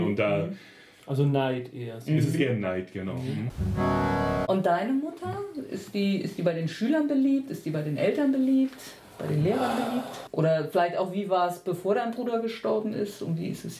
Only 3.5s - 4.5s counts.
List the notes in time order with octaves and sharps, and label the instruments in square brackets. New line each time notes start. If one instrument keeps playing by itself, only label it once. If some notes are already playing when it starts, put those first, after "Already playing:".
[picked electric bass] D2 G2 F#3
[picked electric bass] D1 G3 [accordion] F#2 B2 F#3